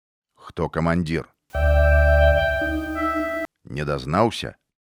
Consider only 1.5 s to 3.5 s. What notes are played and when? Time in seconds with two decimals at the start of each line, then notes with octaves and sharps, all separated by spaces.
1.55 D2 D5 E5 G5
2.61 D#4
2.96 E5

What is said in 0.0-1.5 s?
Хто камандзір